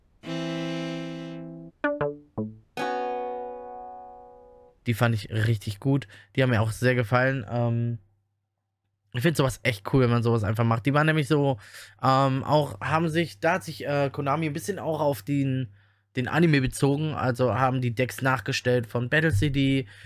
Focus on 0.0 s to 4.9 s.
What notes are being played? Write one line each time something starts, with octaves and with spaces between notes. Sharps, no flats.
E3 C4
D4
D3
A2
B3 C#4 F#4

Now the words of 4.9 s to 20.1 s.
Die fand ich richtig gut. Die haben mir auch sehr gefallen. Ähm, ich finde sowas echt cool, wenn man sowas einfach macht. Die waren nämlich so, ähm, auch, haben sich, da hat sich äh, Konami ein bisschen auch auf den, den Anime bezogen. Also haben die Decks nachgestellt von Battle City,